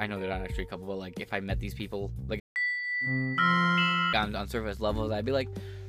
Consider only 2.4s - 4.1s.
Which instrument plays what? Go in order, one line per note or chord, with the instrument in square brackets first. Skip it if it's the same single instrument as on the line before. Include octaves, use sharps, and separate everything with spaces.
[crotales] B6
[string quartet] C3
[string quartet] F3 C6 [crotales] E6 F6 A#6
[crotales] C7 E7 F#7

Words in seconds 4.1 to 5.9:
on, on surface levels, I'd be like,